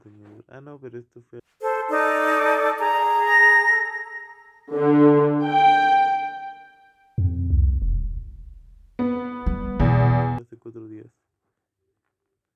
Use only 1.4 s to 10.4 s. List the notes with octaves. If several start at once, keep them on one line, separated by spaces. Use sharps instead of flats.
A4 C5
D#4 A4 D5
G#4 A#5
A#6
A4
D3
G5
F2
C2
E1
B3
G3
E2 B2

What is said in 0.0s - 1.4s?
Than Ever. Ah, no, pero esto fue